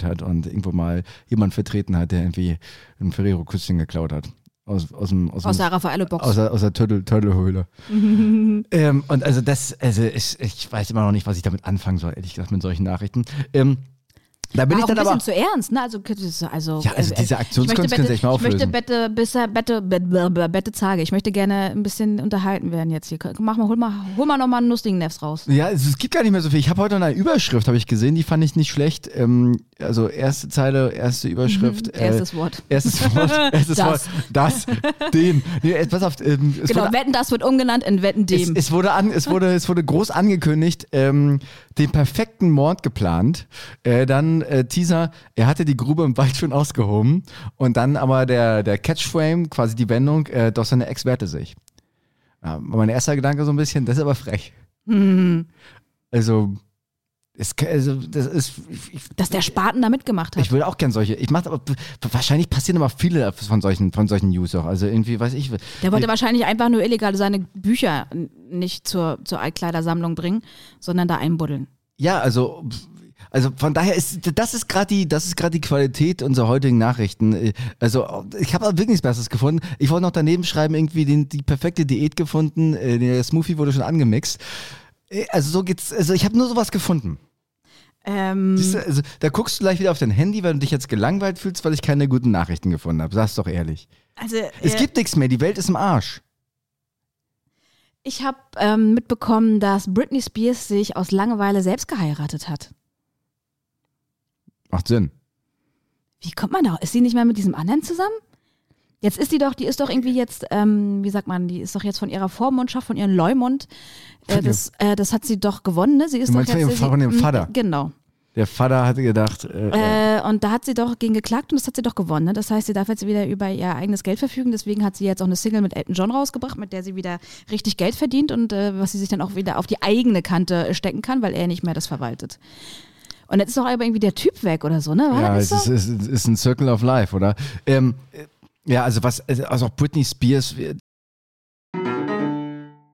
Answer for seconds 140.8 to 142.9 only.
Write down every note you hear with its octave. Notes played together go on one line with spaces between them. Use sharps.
F#3
B2
D3
G#3
D3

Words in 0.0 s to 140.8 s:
hat und irgendwo mal jemand vertreten hat, der irgendwie ein Ferrero-Küsschen geklaut hat. Aus, aus, dem, aus, aus dem, der Raffaello-Box. aus, der, aus der Turtle, Turtle-Höhle. ähm, und also das, also ich, ich weiß immer noch nicht, was ich damit anfangen soll, ehrlich gesagt, mit solchen Nachrichten. Ähm, da bin War ich auch ein dann bisschen aber. zu ernst, ne? Also, also, Ja, also äh, diese ich Aktionskunst können Sie echt mal Ich möchte auflösen. Bette, Bisse, Bette, Bette, Bette Zage. Ich möchte gerne ein bisschen unterhalten werden jetzt hier. Mach mal, hol mal, hol mal nochmal einen lustigen Nefs raus. Ja, es, es gibt gar nicht mehr so viel. Ich habe heute eine Überschrift, habe ich gesehen, die fand ich nicht schlecht. Ähm, also erste Zeile, erste Überschrift. äh, Erstes Wort. Erstes Wort, erstes Das. Wort, das, den. Nee, äh, pass auf, ähm, es, Genau, wurde, Wetten, das wird umgenannt in Wetten es, dem. es, wurde an, es, wurde, es wurde groß angekündigt, ähm, den perfekten Mord geplant. Äh, dann äh, Teaser, er hatte die Grube im Wald schon ausgehoben. Und dann aber der, der Catchframe, quasi die Wendung, äh, doch seine Ex wehrte sich. Ja, mein erster Gedanke so ein bisschen, das ist aber frech. Mhm. Also, es, also das ist, ich, Dass der Spaten da mitgemacht hat. ich würde auch gern solche. Ich mache aber wahrscheinlich passieren aber viele von solchen von solchen News auch. Also irgendwie weiß ich. Der wollte wahrscheinlich einfach nur illegal seine Bücher nicht zur, zur Altkleidersammlung bringen, sondern da einbuddeln. Ja, also also von daher ist das ist gerade die das ist gerade die Qualität unserer heutigen Nachrichten. Also ich habe wirklich nichts Besseres gefunden. Ich wollte noch daneben schreiben irgendwie den, die perfekte Diät gefunden. Äh, Der Smoothie wurde schon angemixt. Äh, Also so geht's. Also ich habe nur sowas gefunden. Ähm, Siehst du, also, da guckst du gleich wieder auf dein Handy, weil du dich jetzt gelangweilt fühlst, weil ich keine guten Nachrichten gefunden habe. Sag's doch ehrlich. also, Es äh, gibt nichts mehr, die Welt ist im Arsch. ich habe ähm, mitbekommen, dass Britney Spears sich aus Langeweile selbst geheiratet hat. Macht Sinn. Wie kommt man da? Ist sie nicht mehr mit diesem anderen zusammen? Jetzt ist die doch, die ist doch irgendwie jetzt, ähm, wie sagt man, die ist doch jetzt von ihrer Vormundschaft, von ihrem Leumund. Äh, das, äh, das hat sie doch gewonnen, ne? Sie ist Du meinst doch von jetzt, von ihrem sie- Vater? Genau. Der Vater hatte gedacht, äh, Äh, und da hat sie doch gegen geklagt und das hat sie doch gewonnen. Ne? Das heißt, sie darf jetzt wieder über ihr eigenes Geld verfügen. Deswegen hat sie jetzt auch eine Single mit Elton John rausgebracht, mit der sie wieder richtig Geld verdient und äh, was sie sich dann auch wieder auf die eigene Kante äh, stecken kann, weil er nicht mehr das verwaltet. Und jetzt ist doch aber irgendwie der Typ weg oder so, ne? War ja, es ist, es ist ein Circle of Life, oder? Ähm, äh, ja, also was, also auch Britney Spears,